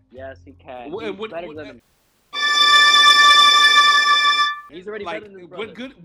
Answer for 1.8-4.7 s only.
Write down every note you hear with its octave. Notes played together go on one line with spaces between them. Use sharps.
D6 A6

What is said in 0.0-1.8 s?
yes, he can. What, He's what- better what- than him.